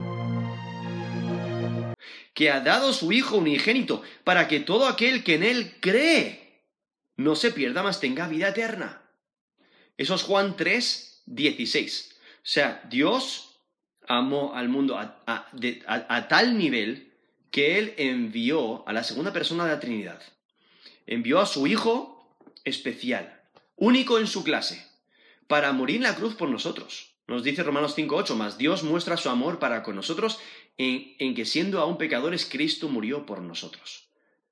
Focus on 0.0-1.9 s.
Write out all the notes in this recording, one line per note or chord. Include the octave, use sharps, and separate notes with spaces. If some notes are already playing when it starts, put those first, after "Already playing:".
Already playing: A#2 F3 C6
A#5
A#2 F3 G#5
D#5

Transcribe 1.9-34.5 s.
que ha dado su Hijo unigénito, para que todo aquel que en Él cree no se pierda, mas tenga vida eterna. Eso es Juan 3:16. O sea, Dios amó al mundo a, a tal nivel que Él envió a la segunda persona de la Trinidad. Envió a su Hijo especial, único en su clase, para morir en la cruz por nosotros. Nos dice Romanos 5.8, más Dios muestra su amor para con nosotros en, que siendo aún pecadores, Cristo murió por nosotros.